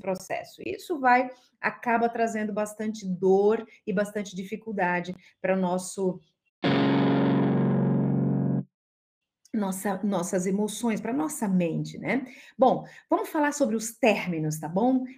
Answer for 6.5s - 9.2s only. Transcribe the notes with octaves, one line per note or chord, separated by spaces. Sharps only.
C#3 F#3 G#3 A#3 C#4 F4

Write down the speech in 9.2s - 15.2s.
nossa, nossas emoções, para nossa mente, né? Bom, vamos falar sobre os términos, tá bom?